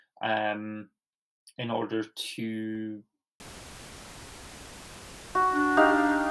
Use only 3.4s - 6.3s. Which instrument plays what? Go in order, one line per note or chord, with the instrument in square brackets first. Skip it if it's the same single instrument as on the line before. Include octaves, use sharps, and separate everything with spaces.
[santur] F#4
[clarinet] D4
[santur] D#4 G4 F5